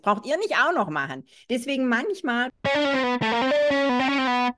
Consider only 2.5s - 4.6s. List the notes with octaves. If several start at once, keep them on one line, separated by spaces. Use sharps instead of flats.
C#4
D4
C#4
C4
B3
A3
A#3
C4
D4
C#4
B3
C4
C#4
C4
B3